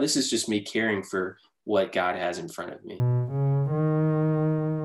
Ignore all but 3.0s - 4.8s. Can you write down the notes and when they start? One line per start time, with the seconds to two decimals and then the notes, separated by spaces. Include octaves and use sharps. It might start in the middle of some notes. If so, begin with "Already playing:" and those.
Already playing: B2
3.31 C#3
3.71 D#3